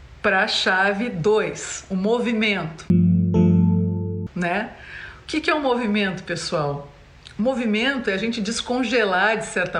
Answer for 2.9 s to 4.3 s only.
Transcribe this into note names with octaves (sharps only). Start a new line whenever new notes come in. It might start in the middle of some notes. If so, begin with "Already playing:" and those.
Already playing: G2 F3 A3
G2 F3 A3 A4